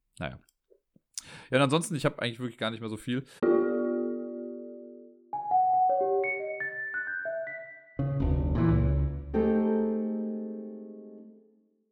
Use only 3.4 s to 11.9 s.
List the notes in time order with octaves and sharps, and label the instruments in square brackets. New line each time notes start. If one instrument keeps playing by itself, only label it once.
[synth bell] B3 F4 G4 A4 D5
[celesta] G#5
F#5
F#5
C#5
G4
C#7
D#5
A6
F#6
G6
E5
B6
[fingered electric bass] C#3
F1 D2
A#2 E3
C#2
[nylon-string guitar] G#3 A3 C4 D#4 G4 A4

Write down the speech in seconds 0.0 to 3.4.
Naja. Ja, und ansonsten, ich habe eigentlich wirklich gar nicht mehr so viel.